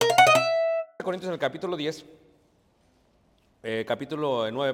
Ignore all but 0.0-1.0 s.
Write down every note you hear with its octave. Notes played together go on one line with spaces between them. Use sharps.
A#4
F5
F#5
D#5
E5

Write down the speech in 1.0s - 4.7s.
de Corintios en el capítulo 10, eh, capítulo 9,